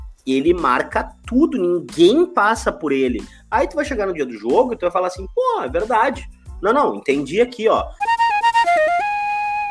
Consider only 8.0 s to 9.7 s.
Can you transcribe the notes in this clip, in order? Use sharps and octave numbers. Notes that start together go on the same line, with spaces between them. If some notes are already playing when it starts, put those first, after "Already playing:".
G#5
A#5
A#5
G#5
A#5
A#5
F5
D#5
F5
G#5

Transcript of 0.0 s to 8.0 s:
ele marca tudo, ninguém passa por ele. Aí tu vai chegar no dia do jogo e tu vai falar assim, pô, é verdade. Não, não, entendi aqui, ó.